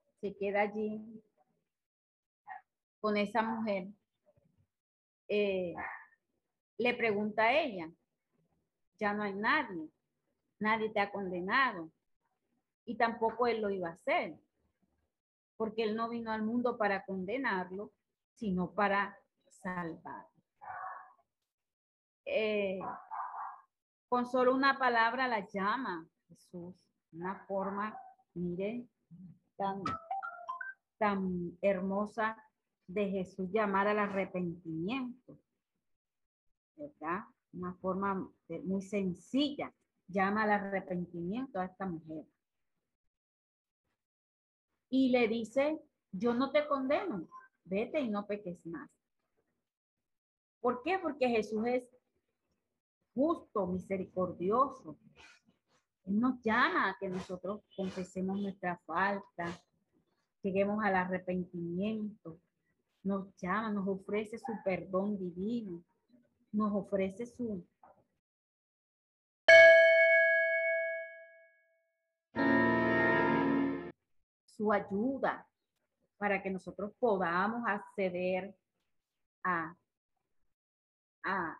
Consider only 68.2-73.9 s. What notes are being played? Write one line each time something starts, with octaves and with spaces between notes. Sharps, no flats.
E5 G#6 C#7
D#2 A#2 F3 C#4 E4 A4 A#4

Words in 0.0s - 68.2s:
se queda allí con esa mujer, eh, le pregunta a ella, ya no hay nadie, nadie te ha condenado y tampoco él lo iba a hacer, porque él no vino al mundo para condenarlo, sino para salvarlo. Eh, con solo una palabra la llama Jesús, una forma, miren, tan, tan hermosa de Jesús llamar al arrepentimiento. ¿Verdad? Una forma muy sencilla. Llama al arrepentimiento a esta mujer. Y le dice, yo no te condeno, vete y no peques más. ¿Por qué? Porque Jesús es justo, misericordioso, él nos llama a que nosotros confesemos nuestra falta, lleguemos al arrepentimiento. Nos llama, nos ofrece su perdón divino, nos ofrece su,